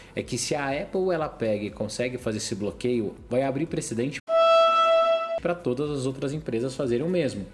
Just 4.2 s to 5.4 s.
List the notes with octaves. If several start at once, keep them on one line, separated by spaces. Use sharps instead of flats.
E5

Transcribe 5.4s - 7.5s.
para todas as outras empresas fazerem o mesmo.